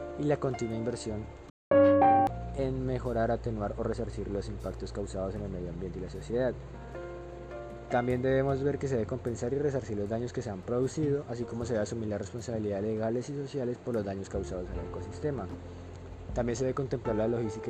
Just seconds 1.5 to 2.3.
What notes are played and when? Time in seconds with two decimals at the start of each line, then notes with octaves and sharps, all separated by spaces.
1.71 G2 C#5
2.01 G5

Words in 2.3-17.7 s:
en mejorar, atenuar o resarcir los impactos causados en el medio ambiente y la sociedad. También debemos ver que se debe compensar y resarcir los daños que se han producido, así como se debe asumir las responsabilidades legales y sociales por los daños causados al ecosistema. También se debe contemplar la logística